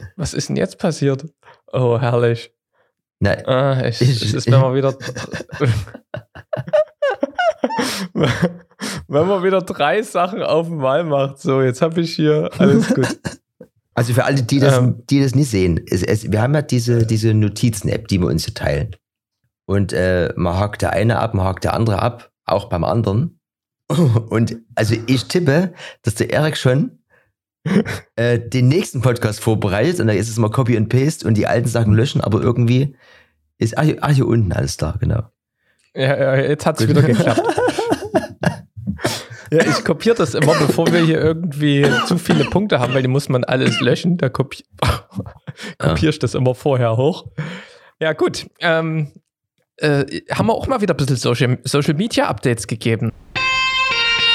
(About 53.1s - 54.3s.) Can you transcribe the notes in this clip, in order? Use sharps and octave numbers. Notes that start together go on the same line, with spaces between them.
C5
A#4
A#4